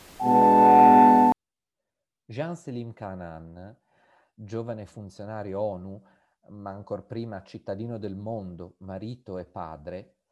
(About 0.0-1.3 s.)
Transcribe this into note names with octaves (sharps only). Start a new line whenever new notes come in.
B2 G#3 B3 D4 F#5 A5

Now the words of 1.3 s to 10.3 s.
Jean Selim Kanan, giovane funzionario ONU, ma ancor prima cittadino del mondo, marito e padre,